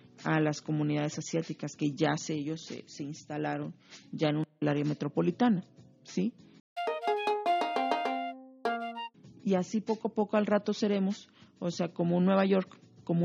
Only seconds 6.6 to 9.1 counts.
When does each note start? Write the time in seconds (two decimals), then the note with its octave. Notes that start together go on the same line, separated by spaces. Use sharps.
6.77 F5
6.87 A#4 D#5
7.02 F5
7.07 G#4
7.17 G#5
7.27 G#4
7.46 F4 F5
7.61 D#4
7.76 C4
7.91 D#4
8.05 C4
8.65 A#3 F5
8.80 F5
8.95 A#5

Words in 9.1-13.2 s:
Y así poco a poco al rato seremos, o sea, como un Nueva York, como